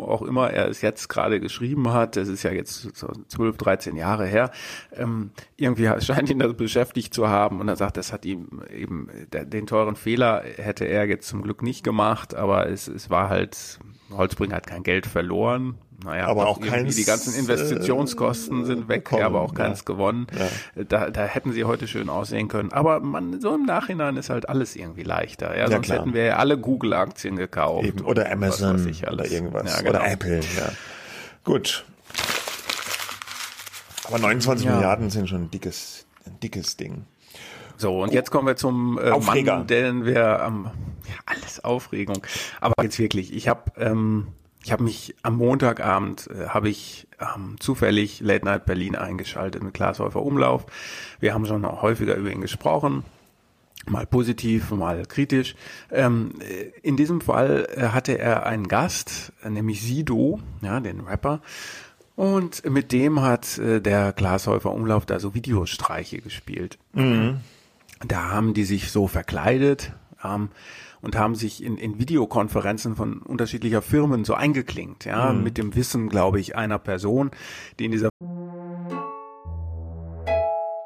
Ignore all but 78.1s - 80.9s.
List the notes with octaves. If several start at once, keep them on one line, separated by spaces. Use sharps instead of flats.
F3
C#4 A4
E2
A4 E5 G#5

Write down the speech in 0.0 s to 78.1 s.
auch immer er es jetzt gerade geschrieben hat, das ist ja jetzt so 12, 13 Jahre her, ähm, irgendwie scheint ihn das beschäftigt zu haben. Und er sagt, das hat ihm eben, der, den teuren Fehler hätte er jetzt zum Glück nicht gemacht, aber es, es war halt, Holzbringer hat kein Geld verloren, naja, aber auch keins, die ganzen Investitionskosten äh, sind weg, bekommen, aber auch keins ja. gewonnen. Ja. Da, da hätten sie heute schön aussehen können. Aber man, so im Nachhinein ist halt alles irgendwie leichter. Ja, sonst hätten wir ja alle Google-Aktien gekauft. Eben. Oder Amazon oder irgendwas. Genau. Oder Apple. Ja. Gut. Aber 29 Milliarden sind schon ein dickes, ein dickes Ding. So, und jetzt kommen wir zum äh, Aufreger. Mann, den wir am, ähm, ja, alles Aufregung. Aber jetzt wirklich, ich habe ähm, ich habe mich am Montagabend äh, habe ich ähm, zufällig Late Night Berlin eingeschaltet mit Klaas Häufer Umlauf. Wir haben schon häufiger über ihn gesprochen, mal positiv, mal kritisch. Ähm, äh, in diesem Fall äh, hatte er einen Gast, nämlich Sido, ja, den Rapper. Und mit dem hat äh, der Glashäufer Umlauf da so Videostreiche gespielt. Mhm. Da haben die sich so verkleidet. Ähm, und haben sich in, in Videokonferenzen von unterschiedlicher Firmen so eingeklinkt, ja, mhm. mit dem Wissen, glaube ich, einer Person, die in dieser